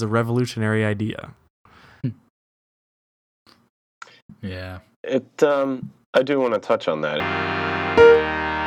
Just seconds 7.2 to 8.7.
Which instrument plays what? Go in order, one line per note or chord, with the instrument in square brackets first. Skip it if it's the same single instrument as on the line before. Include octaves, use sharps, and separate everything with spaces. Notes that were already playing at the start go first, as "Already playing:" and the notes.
Already playing: [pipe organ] F#2 D#3 G3 C4 F4
[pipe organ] D#2 D#3 G3 A#3 D#4 [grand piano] A#4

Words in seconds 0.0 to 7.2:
a revolutionary idea. Yeah. It. Um, I do want to touch on that.